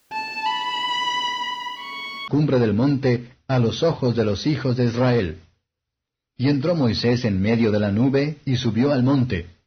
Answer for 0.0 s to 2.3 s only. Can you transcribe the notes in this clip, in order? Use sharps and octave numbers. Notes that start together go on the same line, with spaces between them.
A5
B5
C#6